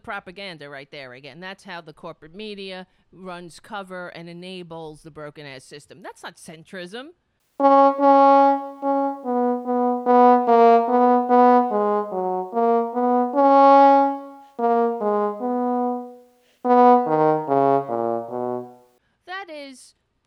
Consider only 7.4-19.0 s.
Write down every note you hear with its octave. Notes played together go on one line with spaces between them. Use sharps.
C#4
C#4
C#4
B3
B3
B3
A#3
B3
B3
G#3
F#3
A#3
B3
C#4
A#3
G#3
B3
B3
D#3
C#3
A#2
B2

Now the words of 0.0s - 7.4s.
propaganda right there again. That's how the corporate media runs cover and enables the broken ass system. That's not centrism.